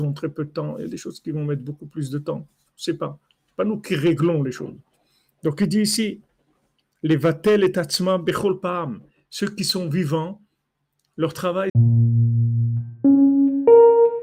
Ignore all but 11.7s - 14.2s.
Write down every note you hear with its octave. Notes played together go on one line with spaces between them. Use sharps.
A#2
C#4
A#4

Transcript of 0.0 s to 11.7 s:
en très peu de temps, il y a des choses qui vont mettre beaucoup plus de temps. Je sais pas. Pas nous qui réglons les choses. Donc il dit ici, les vatel et tatsma bechol paam, ceux qui sont vivants, leur travail